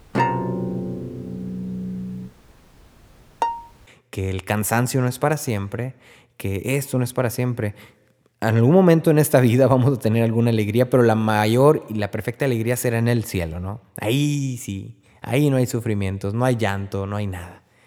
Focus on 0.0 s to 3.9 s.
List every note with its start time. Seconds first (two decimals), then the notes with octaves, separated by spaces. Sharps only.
0.15 B1 F#2 C3 F4 A5 A#5
3.42 A#5